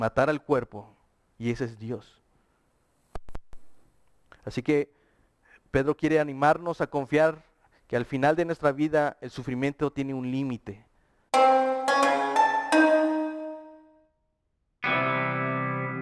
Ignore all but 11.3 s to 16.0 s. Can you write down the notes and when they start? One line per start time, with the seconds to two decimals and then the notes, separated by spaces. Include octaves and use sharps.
11.34 C4
11.88 C#4
12.03 C#3
12.36 A5
12.72 D#4
14.84 C3 E3 G3 B3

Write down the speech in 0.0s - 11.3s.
matar al cuerpo, y ese es Dios. Así que Pedro quiere animarnos a confiar que al final de nuestra vida el sufrimiento tiene un límite.